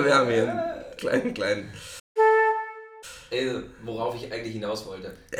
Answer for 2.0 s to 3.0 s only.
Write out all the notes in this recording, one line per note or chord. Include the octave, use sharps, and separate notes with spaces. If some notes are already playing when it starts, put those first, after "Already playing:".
A4